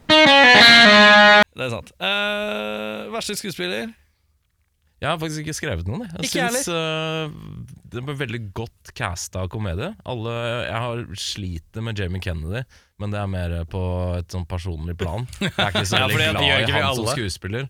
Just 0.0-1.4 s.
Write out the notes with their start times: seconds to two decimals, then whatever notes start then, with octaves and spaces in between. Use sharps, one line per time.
0.10 D#4
0.26 C#4
0.44 B3
0.55 G#3
0.60 A#3
0.85 G#3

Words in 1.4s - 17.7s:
Det er sant. Uh, verste skuespiller? Jeg har faktisk ikke skrevet noen. Jeg, Ikke jeg jeg syns uh, det ble veldig godt casta komedie. Alle, jeg har sliter med Jamie Kennedy, men det er mer på et sånn personlig plan. Jeg er ikke så Ja, veldig at glad i han som skuespiller.